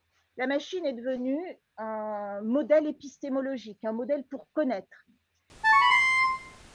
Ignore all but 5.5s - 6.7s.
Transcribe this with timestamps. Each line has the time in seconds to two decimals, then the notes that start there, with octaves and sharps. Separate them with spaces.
5.64 A5
5.73 C#6
5.81 B5
5.90 C6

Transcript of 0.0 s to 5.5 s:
la machine est devenue un modèle épistémologique, un modèle pour connaître.